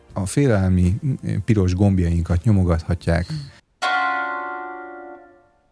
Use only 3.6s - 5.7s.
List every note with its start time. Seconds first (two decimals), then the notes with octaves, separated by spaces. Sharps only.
3.82 C#4 D4 F4 F#4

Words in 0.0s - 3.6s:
a félelmi piros gombjainkat nyomogathatják, hmm.